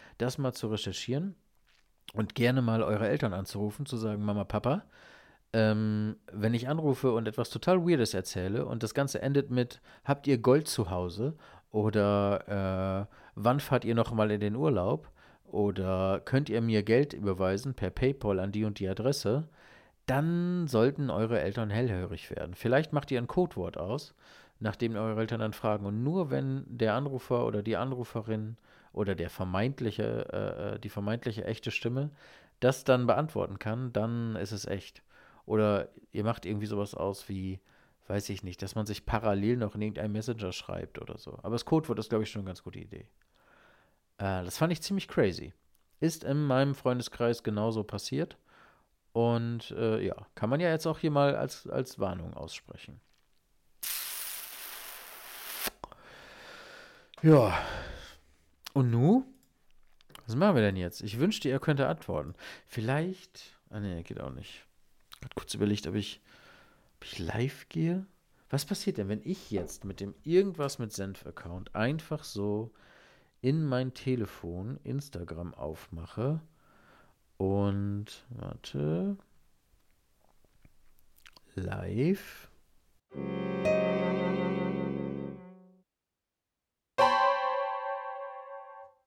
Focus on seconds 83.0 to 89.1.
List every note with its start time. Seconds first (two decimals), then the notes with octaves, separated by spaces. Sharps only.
83.15 C#2 F#3 G4 C5
83.65 D#5
86.98 C5 C#5 G5 A5 B5 C6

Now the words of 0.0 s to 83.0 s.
das mal zu recherchieren und gerne mal eure Eltern anzurufen, zu sagen, Mama, Papa, ähm, wenn ich anrufe und etwas total Weirdes erzähle und das Ganze endet mit, habt ihr Gold zu Hause oder äh, wann fahrt ihr noch mal in den Urlaub? Oder könnt ihr mir Geld überweisen per PayPal an die und die Adresse, dann sollten eure Eltern hellhörig werden. Vielleicht macht ihr ein Codewort aus, nachdem eure Eltern dann fragen. Und nur wenn der Anrufer oder die Anruferin oder der vermeintliche, äh, äh, die vermeintliche echte Stimme das dann beantworten kann, dann ist es echt. Oder ihr macht irgendwie sowas aus wie, weiß ich nicht, dass man sich parallel noch in irgendeinem Messenger schreibt oder so. Aber das Codewort ist, glaube ich, schon eine ganz gute Idee. Äh, das fand ich ziemlich crazy. Ist in meinem Freundeskreis genauso passiert. Und äh, ja, kann man ja jetzt auch hier mal als, als Warnung aussprechen. Ja. Und nu? Was machen wir denn jetzt? Ich wünschte, ihr könntet antworten. Vielleicht. Ah, ne, geht auch nicht. Ich habe kurz überlegt, ob ich, ob ich live gehe. Was passiert denn, wenn ich jetzt mit dem Irgendwas mit Senf-Account einfach so in mein Telefon Instagram aufmache und warte, live,